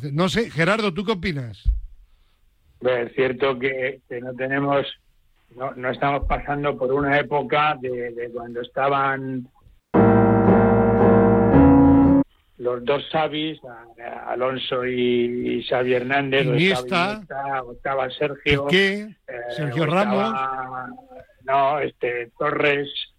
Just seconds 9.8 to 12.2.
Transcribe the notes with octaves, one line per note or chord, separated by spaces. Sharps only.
A#1 A2 G3 A#3
A#1 A2 G3 A#3
A#1 A2 G3 A#3
F1 E2 C#3 F3 C#4
C#3 F3 C#4